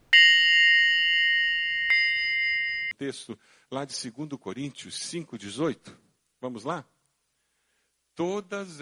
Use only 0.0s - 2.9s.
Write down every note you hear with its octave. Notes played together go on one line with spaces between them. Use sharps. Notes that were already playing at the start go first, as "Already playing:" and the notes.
A#6 C7 F7 F#7
C7